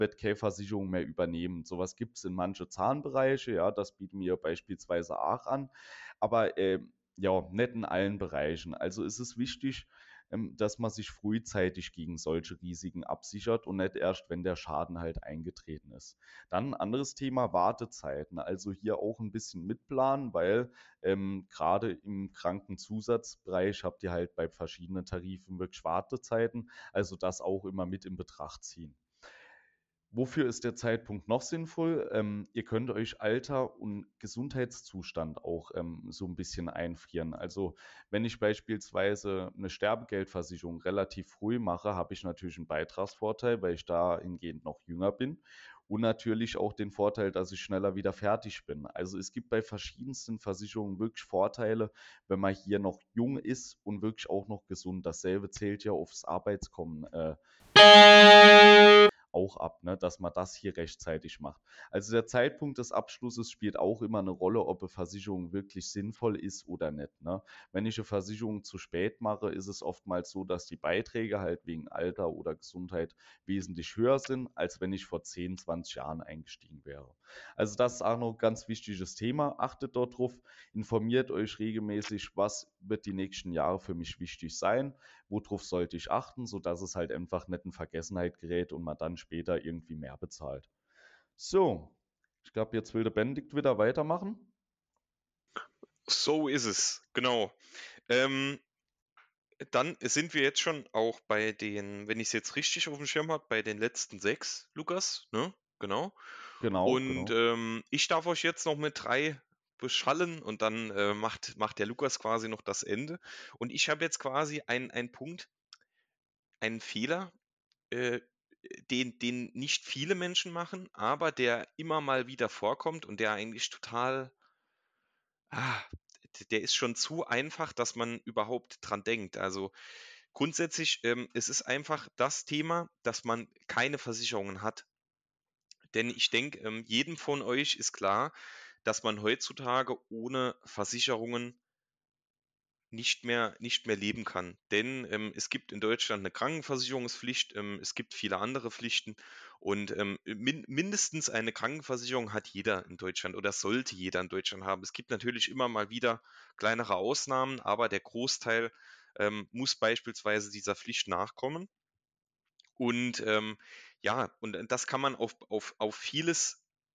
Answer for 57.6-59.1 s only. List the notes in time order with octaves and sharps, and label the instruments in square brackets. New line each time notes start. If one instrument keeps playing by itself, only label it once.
[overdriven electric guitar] G#4 D#5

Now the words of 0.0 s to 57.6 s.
wird keine Versicherung mehr übernehmen. Sowas gibt es in manche Zahnbereiche, ja, das bieten wir beispielsweise auch an, aber äh, ja, nicht in allen Bereichen. Also ist es wichtig, ähm, dass man sich frühzeitig gegen solche Risiken absichert und nicht erst, wenn der Schaden halt eingetreten ist. Dann ein anderes Thema, Wartezeiten. Also hier auch ein bisschen mitplanen, weil ähm, gerade im Krankenzusatzbereich habt ihr halt bei verschiedenen Tarifen wirklich Wartezeiten. Also das auch immer mit in Betracht ziehen. Wofür ist der Zeitpunkt noch sinnvoll? Ähm, ihr könnt euch Alter und Gesundheitszustand auch ähm, so ein bisschen einfrieren. Also wenn ich beispielsweise eine Sterbegeldversicherung relativ früh mache, habe ich natürlich einen Beitragsvorteil, weil ich dahingehend noch jünger bin. Und natürlich auch den Vorteil, dass ich schneller wieder fertig bin. Also es gibt bei verschiedensten Versicherungen wirklich Vorteile, wenn man hier noch jung ist und wirklich auch noch gesund. Dasselbe zählt ja aufs Arbeitskommen. Äh,